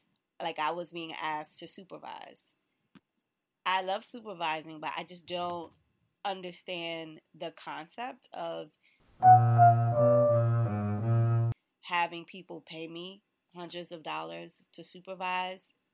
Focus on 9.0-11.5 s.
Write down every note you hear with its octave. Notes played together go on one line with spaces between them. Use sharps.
A#2 F#5
F5
B2 D5
A#2
G#2
A#2